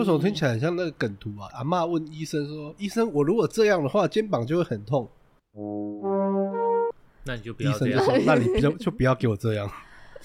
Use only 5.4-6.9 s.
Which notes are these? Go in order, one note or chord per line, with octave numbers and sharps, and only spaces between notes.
G#2
G3
A#4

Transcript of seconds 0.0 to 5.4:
为什么听起来很像那个梗图啊？阿妈问医生说：“医生，我如果这样的话，肩膀就会很痛。”